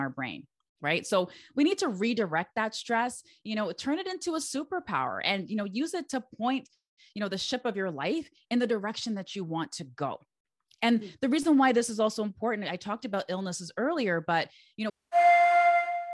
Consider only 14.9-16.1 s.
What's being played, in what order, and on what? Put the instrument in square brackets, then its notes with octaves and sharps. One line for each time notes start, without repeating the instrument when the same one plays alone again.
[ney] F5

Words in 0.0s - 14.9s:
our brain right so we need to redirect that stress you know turn it into a superpower and you know use it to point you know the ship of your life in the direction that you want to go and mm. the reason why this is also important, I talked about illnesses earlier, but you know,